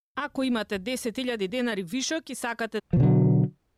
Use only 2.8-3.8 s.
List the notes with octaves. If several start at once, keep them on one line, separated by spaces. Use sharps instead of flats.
B2 D3 F3 F#3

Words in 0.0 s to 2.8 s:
Ако имате 10.000 денари вишок и сакате